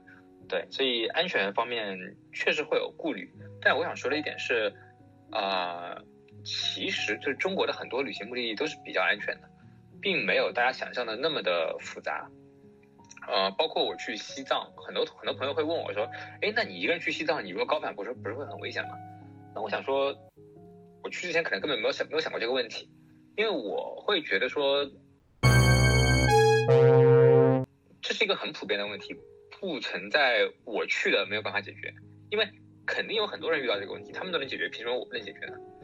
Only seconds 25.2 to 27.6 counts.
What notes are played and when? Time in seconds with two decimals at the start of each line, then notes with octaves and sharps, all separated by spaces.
25.43 C2 B2 C#6 G6 C#7
26.28 A4 G#5
26.68 C3 A#4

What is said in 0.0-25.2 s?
对，所以安全方面确实会有顾虑，但我想说的一点是，啊，其实就是中国的很多旅行目的地都是比较安全的，并没有大家想象的那么的复杂。呃，包括我去西藏，很多很多朋友会问我说，哎，那你一个人去西藏，你如果高反，不是不是会很危险吗？那我想说，我去之前可能根本没有想没有想过这个问题，因为我会觉得说，